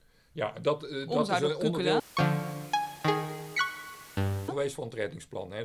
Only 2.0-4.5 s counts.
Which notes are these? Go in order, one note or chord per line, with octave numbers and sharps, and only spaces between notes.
D3 F3 C#6
G#5
D#3 G#4
C#6 F#6 B6 C#7
G2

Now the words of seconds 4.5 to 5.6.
geweest van het reddingsplan. Hè?